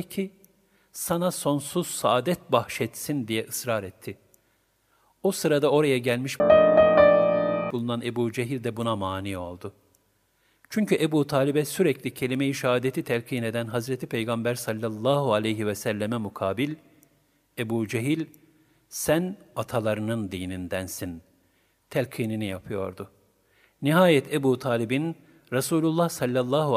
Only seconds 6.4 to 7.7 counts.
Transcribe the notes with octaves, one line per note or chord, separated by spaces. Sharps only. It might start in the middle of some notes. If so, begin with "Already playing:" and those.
Already playing: A#1 A3 D5
D#5
D#5
D5